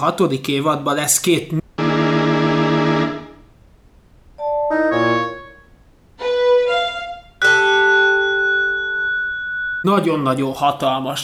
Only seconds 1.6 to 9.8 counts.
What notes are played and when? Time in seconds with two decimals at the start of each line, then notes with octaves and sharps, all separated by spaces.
1.78 D#3 A#3 D4 E4 G#4
4.38 D5 A5
4.71 D#4 E4 A#4
4.92 A#2 C#5
6.20 B4
6.71 F5
7.42 G4 A4 F#6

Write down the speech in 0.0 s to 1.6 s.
hatodik évadban lesz két